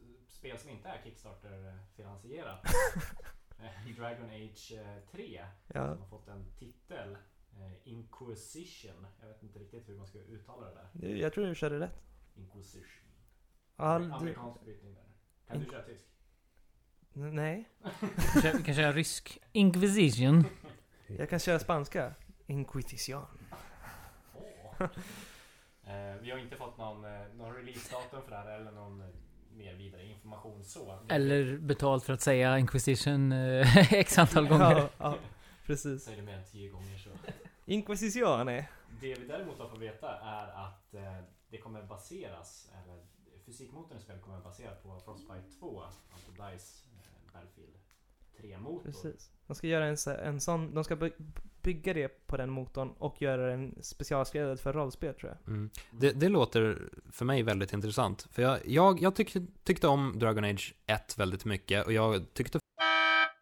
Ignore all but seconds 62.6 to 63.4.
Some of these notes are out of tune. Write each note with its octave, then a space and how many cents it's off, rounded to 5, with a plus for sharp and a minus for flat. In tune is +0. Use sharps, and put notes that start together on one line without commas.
E4 -40 D5 +0 G5 +0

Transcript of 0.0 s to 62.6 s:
spel som inte är Kickstarter-finansierat. Eh, Dragon Age eh, 3. Ja. Som har fått en titel. eh, Inquisition. Jag vet inte riktigt hur man ska uttala det där. Jag tror du körde rätt. Inquisition. Du, Amerikansk brytning där. Kan du köra tysk? Nej. Kanske, kanske en rysk Inquisition. Jag kan köra spanska. Inquisition. Åh. Eh, vi har inte fått någon, eh, någon releasedatum för det här eller någon eh, mer vidare information så. Eller betalt för att säga Inquisition eh, x antal gånger. Ja, ja, precis. Säger det mer än tio gånger så. Inquisizione. Det vi däremot har fått veta är att eh, det kommer baseras, eller fysikmotorn i spelet kommer baseras på Frostbite 2, alltså DICE eh, Battlefield 3-motor. Precis. De ska göra en, en sån, de ska bygga det på den motorn och göra den specialskräddad för rollspel tror jag. Mm. Det, det låter för mig väldigt intressant. För jag, jag, jag tyck, tyckte om Dragon Age 1 väldigt mycket och jag tyckte